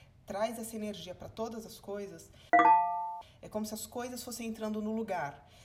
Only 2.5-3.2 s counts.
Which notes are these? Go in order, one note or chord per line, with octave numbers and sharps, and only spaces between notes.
F5
D6
A5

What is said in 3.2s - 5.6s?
é como se as coisas fossem entrando no lugar.